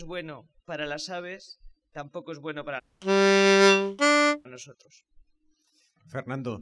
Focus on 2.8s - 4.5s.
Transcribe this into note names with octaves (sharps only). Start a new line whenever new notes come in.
G3
D4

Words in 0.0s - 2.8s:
es bueno para las aves, tampoco es bueno para